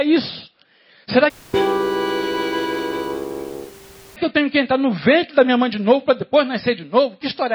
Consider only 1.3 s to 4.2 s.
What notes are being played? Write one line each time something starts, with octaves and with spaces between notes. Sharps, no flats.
C#2 E4 G4 B4